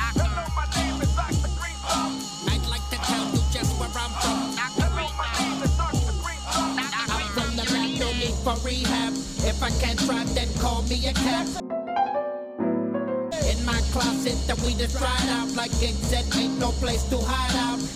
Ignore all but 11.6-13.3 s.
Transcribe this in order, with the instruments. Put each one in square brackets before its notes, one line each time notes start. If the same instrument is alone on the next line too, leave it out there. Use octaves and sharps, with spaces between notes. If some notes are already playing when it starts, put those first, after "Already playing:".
Already playing: [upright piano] B2 F#3 A3 C4
E5
F5
G5
G#5
D5
A2 F#3 B3 E4
C#5
C5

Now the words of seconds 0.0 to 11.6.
Hello, my name is Dr. Green Thumb. I'd like to tell you just where I'm from. Hello, my name is Dr. Green Thumb. I'm from the land, no need for rehab. If I can't drive, then call me a cab.